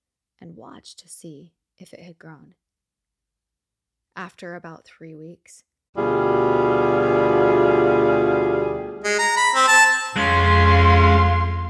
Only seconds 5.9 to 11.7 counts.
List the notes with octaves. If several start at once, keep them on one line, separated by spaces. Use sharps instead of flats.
D2 B2 G3 F4 G#4
G#3
A#5
B5
C4
A5
F2 G#3 C#4 F5 C6